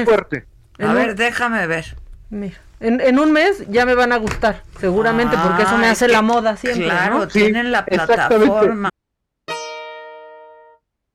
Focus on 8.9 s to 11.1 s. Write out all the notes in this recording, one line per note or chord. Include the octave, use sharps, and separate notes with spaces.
A#4 D#5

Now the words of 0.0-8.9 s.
fuerte. A un- ver, déjame ver. Mira, en, en un mes ya me van a gustar, seguramente, porque eso me Ah, hace que, la moda siempre. claro, ¿no? tienen la plataforma.